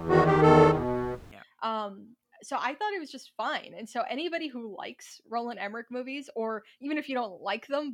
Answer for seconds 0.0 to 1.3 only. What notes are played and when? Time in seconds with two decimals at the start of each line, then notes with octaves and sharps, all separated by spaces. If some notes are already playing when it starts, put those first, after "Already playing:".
Already playing: E2
0.09 D#3 F#4
0.26 G4
0.41 E2 A4
0.74 B2